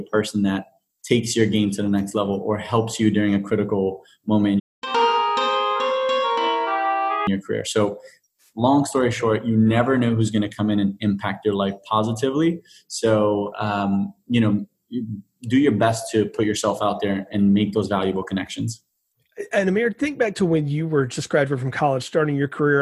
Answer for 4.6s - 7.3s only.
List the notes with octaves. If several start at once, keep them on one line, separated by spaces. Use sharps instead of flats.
G4 C5
G#4 A#4
C5
A#4
C5 C#5
C#5
A#4
E4
G4
G#4